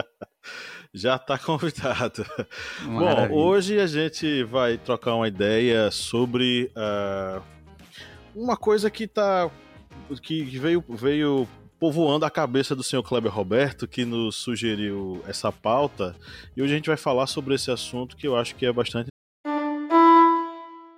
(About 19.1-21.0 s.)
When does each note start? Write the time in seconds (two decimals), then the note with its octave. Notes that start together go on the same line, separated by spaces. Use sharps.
19.45 D4
19.91 E4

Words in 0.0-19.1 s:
Já está convidado. Bom, Maravilha. hoje a gente vai trocar uma ideia sobre ah, uma coisa que tá que veio veio povoando a cabeça do senhor Kleber Roberto, que nos sugeriu essa pauta, e hoje a gente vai falar sobre esse assunto que eu acho que é bastante